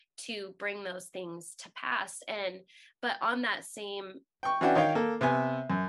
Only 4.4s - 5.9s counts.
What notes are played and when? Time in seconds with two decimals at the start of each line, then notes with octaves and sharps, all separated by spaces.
4.43 G5 C#6
4.61 E3 C#4 D4 F#4 F#5 G5
4.75 D#3 C#5 D#5 F5 G5
4.95 A#3 A4
5.21 C3 B3 E5 G#5
5.70 F#2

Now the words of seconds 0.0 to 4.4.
to bring those things to pass. And, but on that same